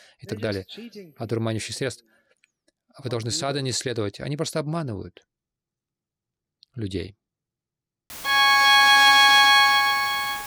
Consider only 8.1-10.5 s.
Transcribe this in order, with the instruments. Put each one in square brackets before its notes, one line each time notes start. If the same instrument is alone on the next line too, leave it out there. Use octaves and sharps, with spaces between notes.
[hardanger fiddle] G#5 C#6